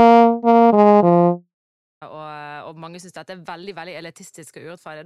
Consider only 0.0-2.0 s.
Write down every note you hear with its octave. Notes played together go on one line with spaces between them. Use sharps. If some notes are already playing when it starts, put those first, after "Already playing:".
Already playing: A#3
A#3
G#3
F3